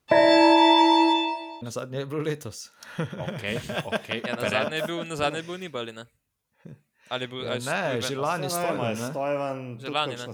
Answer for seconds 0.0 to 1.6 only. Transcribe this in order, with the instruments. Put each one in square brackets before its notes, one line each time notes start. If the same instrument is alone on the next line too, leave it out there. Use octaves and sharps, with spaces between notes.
[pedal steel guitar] E4 [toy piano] D5 E5 [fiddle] A5 [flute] A#5